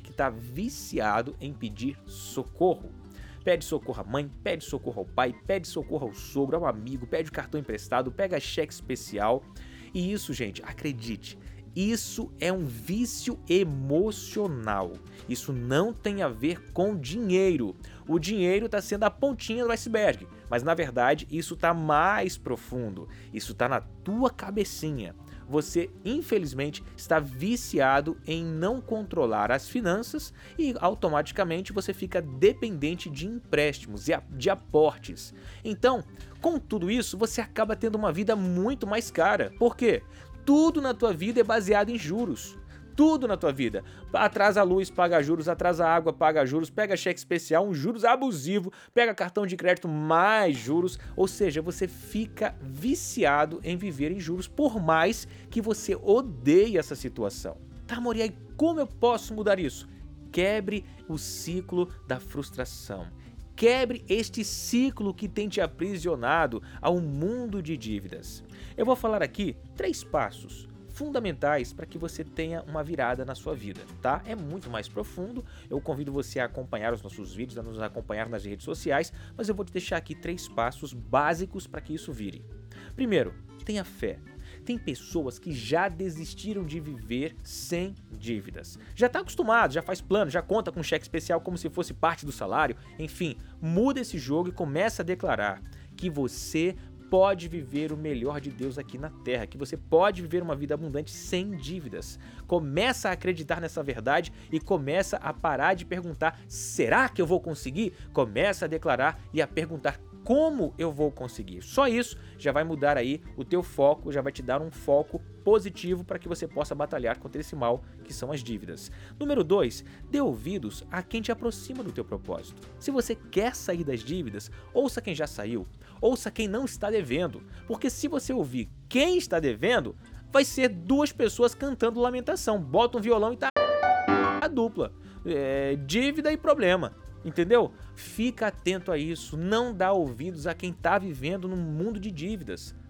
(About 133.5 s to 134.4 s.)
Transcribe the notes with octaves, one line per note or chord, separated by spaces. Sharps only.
D5
F#5
G2
C#6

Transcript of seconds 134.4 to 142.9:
a dupla. É, dívida e problema. Entendeu? Fica atento a isso, não dá ouvidos a quem está vivendo num mundo de dívidas.